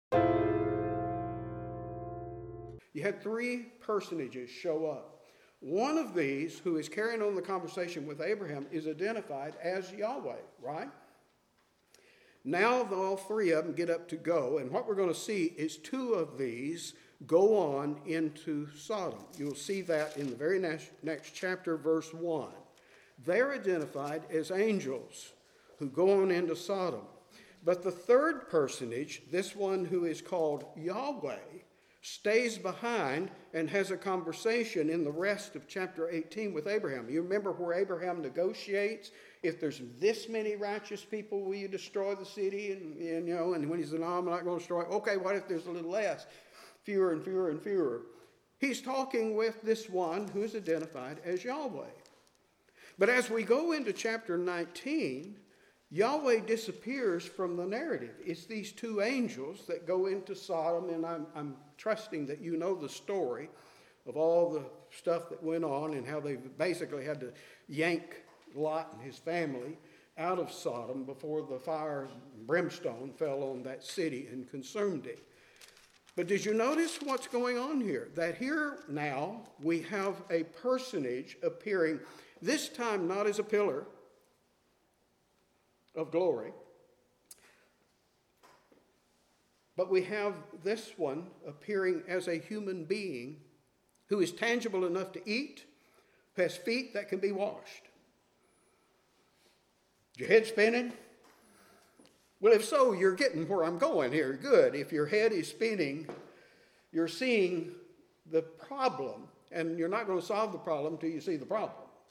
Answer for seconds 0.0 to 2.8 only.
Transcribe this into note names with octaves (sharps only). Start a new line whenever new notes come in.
B1 G#2 E4 F4 C5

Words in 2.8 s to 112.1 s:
You had three personages show up. One of these, who is carrying on the conversation with Abraham, is identified as Yahweh, right? Now all three of them get up to go, and what we're going to see is two of these go on into Sodom. You'll see that in the very next, chapter, verse 1. They're identified as angels who go on into Sodom. But the third personage, this one who is called Yahweh, stays behind and has a conversation in the rest of chapter 18 with Abraham. You remember where Abraham negotiates if there's this many righteous people, will you destroy the city? And, and you know, and when he said, no, I'm not going to destroy it. Okay, what if there's a little less? Fewer and fewer and fewer. He's talking with this one who is identified as Yahweh. But as we go into chapter 19, Yahweh disappears from the narrative. It's these two angels that go into Sodom, and I'm, I'm trusting that you know the story of all the stuff that went on and how they basically had to yank Lot and his family out of Sodom before the fire brimstone fell on that city and consumed it. But did you notice what's going on here? That here now we have a personage appearing, this time not as a pillar of glory, but we have this one appearing as a human being who is tangible enough to eat, who has feet that can be washed. Your head spinning? Well, if so, you're getting where I'm going here. Good. If your head is spinning, you're seeing the problem, and you're not going to solve the problem until you see the problem.